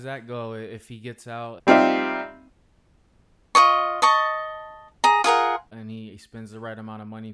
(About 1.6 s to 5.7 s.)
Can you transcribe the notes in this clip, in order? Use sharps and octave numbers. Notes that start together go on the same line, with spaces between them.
G3 C4 D#4 F4 G4 E5
F4 A#4 D#5 C#6
D#5 A5 C#6
G#4 A#5
F4 G#4 A#4 F#5